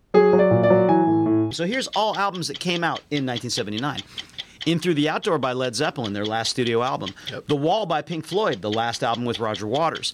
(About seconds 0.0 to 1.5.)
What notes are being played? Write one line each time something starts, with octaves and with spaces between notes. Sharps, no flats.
F#3 G#4
F#3
D5
A#2
D5
F#3
E3 G#5
A2
A2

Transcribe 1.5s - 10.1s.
So here's all albums that came out in 1979. In Through the Outdoor by Led Zeppelin, their last studio album. Yep. The Wall by Pink Floyd, the last album with Roger Waters.